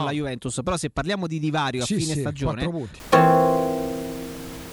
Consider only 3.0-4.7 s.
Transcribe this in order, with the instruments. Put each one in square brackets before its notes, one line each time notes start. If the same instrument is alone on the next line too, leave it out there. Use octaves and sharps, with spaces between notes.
[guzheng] E3 A#3 C4 F4 C5 C#5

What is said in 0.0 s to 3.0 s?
la Juventus. Però se parliamo di divario Sì, a fine sì, stagione, quattro punti.